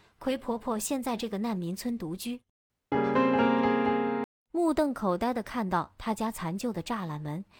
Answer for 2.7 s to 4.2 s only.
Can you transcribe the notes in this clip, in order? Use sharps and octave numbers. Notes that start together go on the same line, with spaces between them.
C#3 G3 A#3 G#4
C4 C5
G#4
A#3 A#4
G#4
G#4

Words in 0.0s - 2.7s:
葵婆婆现在这个难民村独居，